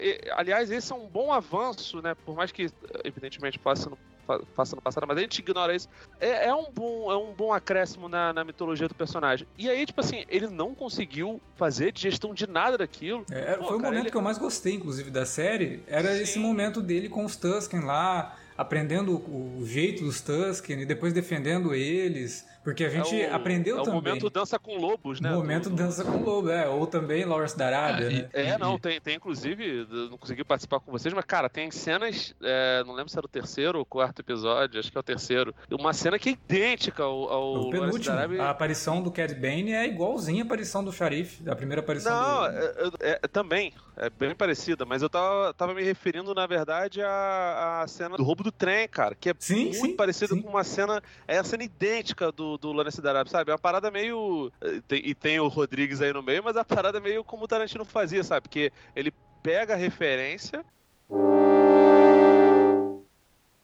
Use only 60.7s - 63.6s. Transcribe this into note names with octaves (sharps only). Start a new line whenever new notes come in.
G#2 D4 G4